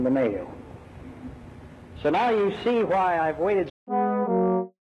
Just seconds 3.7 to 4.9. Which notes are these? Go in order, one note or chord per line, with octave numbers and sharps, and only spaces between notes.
G#3 B3
F#3 A#3